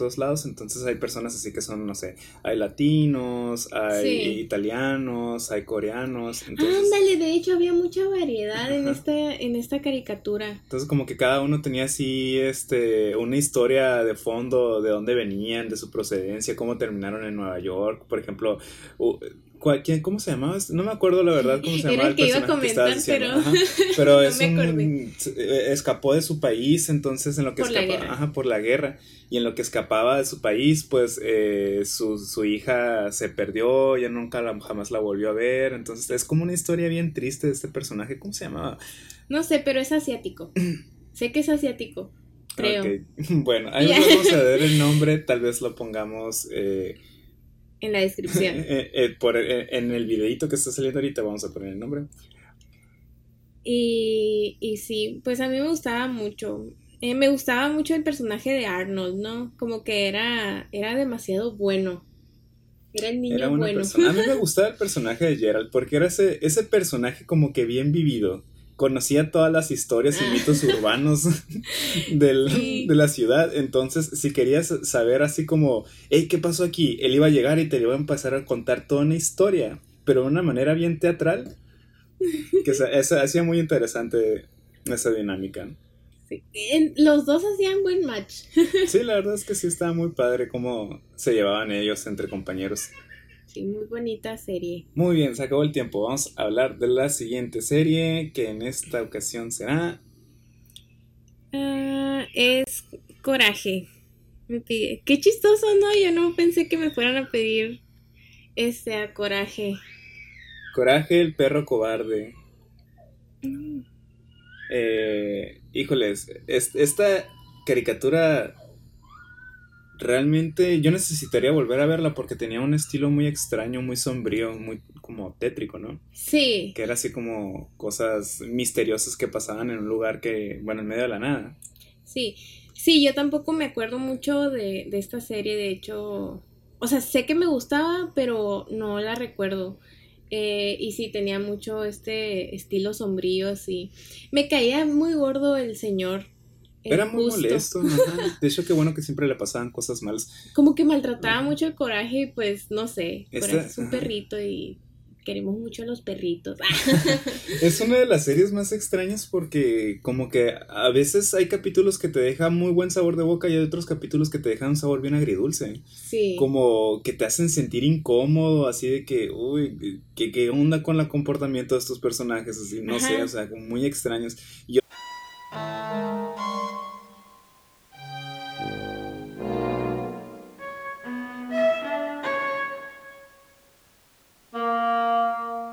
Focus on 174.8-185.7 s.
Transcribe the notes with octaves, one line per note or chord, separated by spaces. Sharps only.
B5
A2 D#3 A3
G#3 A#4
G3 C6 C#6
C#3 G5
G#1
B1 G#3 A#3 F4
C#5
B3
E5
D4
C#5
A#3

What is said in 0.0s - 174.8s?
todos lados, entonces hay personas así que son, no sé, hay latinos, hay italianos, hay coreanos. Ándale, de hecho había mucha variedad en esta, en esta caricatura. Entonces como que cada uno tenía así este, una historia de fondo de dónde venían, de su procedencia, cómo terminaron en Nueva York, por ejemplo, ¿Cómo se llamaba? No me acuerdo la verdad cómo se llamaba. Era el que iba a comentar, pero. Pero es un, escapó de su país, entonces en lo que escapaba. Ajá, por la guerra. Y en lo que escapaba de su país, pues eh, su, su, hija se perdió, ya nunca la, jamás la volvió a ver. Entonces es como una historia bien triste de este personaje. ¿Cómo se llamaba? No sé, pero es asiático. sé que es asiático. Creo. Bueno, ahí vamos a ver el nombre, tal vez lo pongamos. Eh, en la descripción. Eh, eh, por, eh, en el videito que está saliendo ahorita vamos a poner el nombre. Y, y sí, pues a mí me gustaba mucho. me gustaba mucho el personaje de Arnold, ¿no? Como que era, era demasiado bueno. Era el niño bueno. A mí me gustaba el personaje de Gerald porque era ese, ese personaje como que bien vivido conocía todas las historias y mitos urbanos de la ciudad. Entonces, si querías saber así como, hey, ¿qué pasó aquí? Él iba a llegar y te iba a empezar a contar toda una historia, pero de una manera bien teatral. Que hacía muy interesante esa dinámica. Sí. los dos hacían buen match. sí, la verdad es que sí estaba muy padre cómo se llevaban ellos entre compañeros. Sí, muy bonita serie. Muy bien, se acabó el tiempo. Vamos a hablar de la siguiente serie, que en esta ocasión será... Ah, es Coraje. Me pide. Qué chistoso, ¿no? Yo no pensé que me fueran a pedir este a Coraje. Coraje, el perro cobarde. Mm. Eh, híjoles, esta caricatura realmente yo necesitaría volver a verla porque tenía un estilo muy extraño, muy sombrío, muy como tétrico, ¿no? Sí. Que era así como cosas misteriosas que pasaban en un lugar que, bueno, en medio de la nada. Sí, sí, yo tampoco me acuerdo mucho de, de esta serie, de hecho, o sea, sé que me gustaba, pero no la recuerdo. Eh, y sí, tenía mucho este estilo sombrío, así. Me caía muy gordo el señor, era muy molesto, De hecho, qué bueno que siempre le pasaban cosas malas. Como que maltrataba mucho el coraje pues, no sé, es un perrito y queremos mucho a los perritos. es una de las series más extrañas porque como que a veces hay capítulos que te dejan muy buen sabor de boca y hay otros capítulos que te dejan un sabor bien agridulce. Sí. Como que te hacen sentir incómodo, así de que, uy, ¿qué, onda con el comportamiento de estos personajes? Así, no sé, o sea, muy extraños. Y